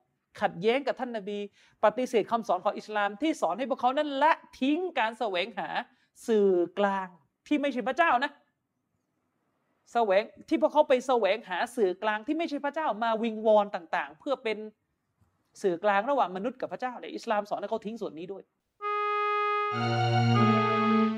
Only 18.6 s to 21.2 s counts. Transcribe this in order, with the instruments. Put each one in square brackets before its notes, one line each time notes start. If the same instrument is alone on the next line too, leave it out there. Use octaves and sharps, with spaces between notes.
[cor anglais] G#4
[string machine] A#2 F#5 F6
[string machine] A3 [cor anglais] G#4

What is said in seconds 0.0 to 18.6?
ขัดแย้งกับท่านนาบีปฏิเสธคำสอนของอิสลามที่สอนให้พวกเขานั้นละทิ้งการแสวงหาสื่อกลางที่ไม่ใช่พระเจ้านะแสวงที่พวกเขาไปแสวงหาสื่อกลางที่ไม่ใช่พระเจ้ามาวิงวอนต่าง ๆ เพื่อเป็นสื่อกลางระหว่างมนุษย์กับพระเจ้าในอิสลามสอนให้เขาทิ้งส่วนนี้ด้วย